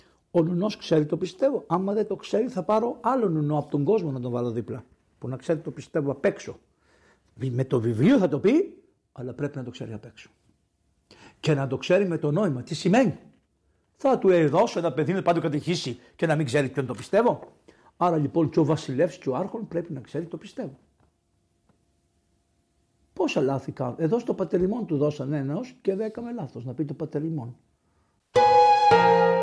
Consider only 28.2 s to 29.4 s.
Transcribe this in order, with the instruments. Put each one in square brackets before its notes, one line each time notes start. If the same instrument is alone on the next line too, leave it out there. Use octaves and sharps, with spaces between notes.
[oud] B4 [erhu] G#5
[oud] F3 [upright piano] A#4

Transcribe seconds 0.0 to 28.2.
ο νουνός ξέρει το πιστεύω. Άμα δεν το ξέρει θα πάρω άλλο νουνό από τον κόσμο να τον βάλω δίπλα. Που να ξέρει το πιστεύω απ' έξω. Με το βιβλίο θα το πει, αλλά πρέπει να το ξέρει απ' έξω. Και να το ξέρει με το νόημα. Τι σημαίνει; Θα του δώσω ένα παιδί να πάει το κατηχήσει και να μην ξέρει ποιον το πιστεύω; Άρα λοιπόν και ο βασιλεύς και ο άρχον πρέπει να ξέρει το πιστεύω. Πόσα λάθη κάνουν. Εδώ στο πατεριμόν του δώσαν ένα και δεν έκαμε λάθος να πει το πατεριμόν.